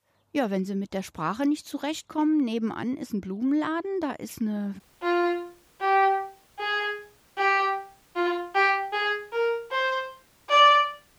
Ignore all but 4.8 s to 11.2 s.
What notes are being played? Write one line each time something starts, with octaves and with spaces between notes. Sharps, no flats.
F4
G4
G#4
G4
F4
G4
G#4
A#4
C5
D5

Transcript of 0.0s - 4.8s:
Ja, wenn sie mit der Sprache nicht zurechtkommen, nebenan ist ein Blumenladen, da ist eine